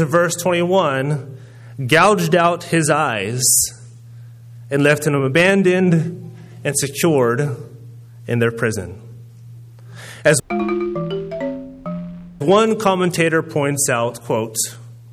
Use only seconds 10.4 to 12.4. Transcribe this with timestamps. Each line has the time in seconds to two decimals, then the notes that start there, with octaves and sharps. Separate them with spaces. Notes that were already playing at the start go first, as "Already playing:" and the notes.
10.50 G#3 F4
10.59 E4
10.69 F4
10.80 F4
10.96 E3
11.11 G4
11.31 E5
11.40 C4 C#5
11.86 F3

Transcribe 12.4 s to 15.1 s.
one commentator points out, quote,